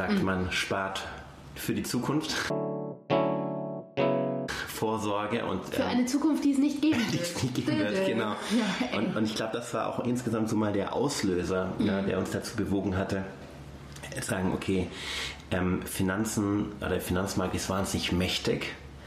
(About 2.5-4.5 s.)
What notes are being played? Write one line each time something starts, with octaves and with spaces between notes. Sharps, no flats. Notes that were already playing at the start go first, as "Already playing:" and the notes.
Already playing: D3 F#3 A3 C#4 E4
D3 F#3 A3 C#4 E4
C#3 F#3 B3 E4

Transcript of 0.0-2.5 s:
sagt, man spart für die Zukunft